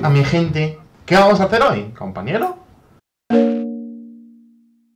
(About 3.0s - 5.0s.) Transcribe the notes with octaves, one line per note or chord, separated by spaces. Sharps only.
A#3 D4 A#4 C#5